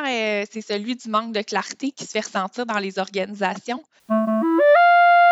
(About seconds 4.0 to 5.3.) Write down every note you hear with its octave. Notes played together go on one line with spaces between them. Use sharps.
A3
A3
E4
D5
F5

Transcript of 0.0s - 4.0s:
euh, c'est celui du manque de clarté qui se fait ressentir dans les organisations